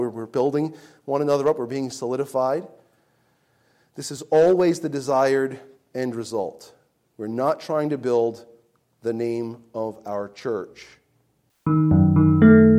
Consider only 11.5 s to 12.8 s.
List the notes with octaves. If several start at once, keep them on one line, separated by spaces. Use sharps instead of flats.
D#3
F#2
D#3
A3